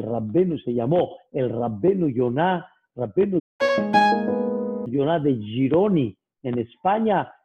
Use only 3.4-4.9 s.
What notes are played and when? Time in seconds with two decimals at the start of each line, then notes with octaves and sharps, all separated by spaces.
3.61 B3 C#5
3.78 G#3
3.94 G#3 G#5
4.12 A#3
4.28 B3